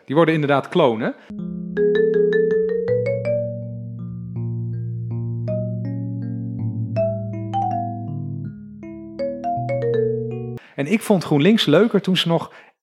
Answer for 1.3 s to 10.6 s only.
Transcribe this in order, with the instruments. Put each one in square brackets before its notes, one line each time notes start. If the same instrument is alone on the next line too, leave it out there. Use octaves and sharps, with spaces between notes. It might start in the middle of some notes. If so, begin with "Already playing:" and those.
Already playing: [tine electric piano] G#3
F3
[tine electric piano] B3 [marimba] G#4
[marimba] A4
[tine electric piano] F3 [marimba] G#4
[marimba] A4
[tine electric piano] F#3 [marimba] A4
[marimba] A#4
[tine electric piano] A#2 [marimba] B4
[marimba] C#5
[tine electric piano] A#3 [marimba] D5
[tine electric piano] A#2
F3
A#2
A#3
A#2
[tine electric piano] F#3 [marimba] D#5
[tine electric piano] C#4
A#3
A2
[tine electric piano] G3 [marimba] E5
[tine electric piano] E4
[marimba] G5
F#5
[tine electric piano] B3 [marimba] F5
[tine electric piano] D3
G#3
E4
[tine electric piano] B3 [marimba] C#5
[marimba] F5
[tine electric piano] B2
[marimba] C#5
A#4
[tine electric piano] A#3 [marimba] A4
[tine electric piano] F#4